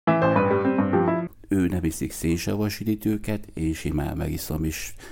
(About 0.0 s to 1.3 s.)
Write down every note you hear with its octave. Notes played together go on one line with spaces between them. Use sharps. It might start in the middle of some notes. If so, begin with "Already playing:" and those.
E3 E5
A1 C5
G2 B4
G3
C4
G2
F3 G4
E4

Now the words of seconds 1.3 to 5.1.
ő nem iszik szénsavas üdítőket, én simán megiszom is